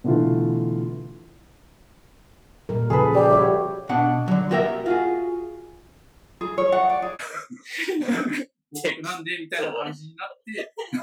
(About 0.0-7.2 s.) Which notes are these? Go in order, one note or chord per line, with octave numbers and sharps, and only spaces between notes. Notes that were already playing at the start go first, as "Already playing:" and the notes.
B2 D3 E3 A3 F4
A#2 G3 A#4
C#3 F3 G#4 A4 B4
G3 G4
F#4 C#5 E5
B2 D4 F#5
D3 F#3
F#4 G4 A#4 C#5 E5
F4 F#4 G#4
G#4
C#5
F#5
D5
G#4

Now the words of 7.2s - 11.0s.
みたいな。合格なんで、みたいな感じになって、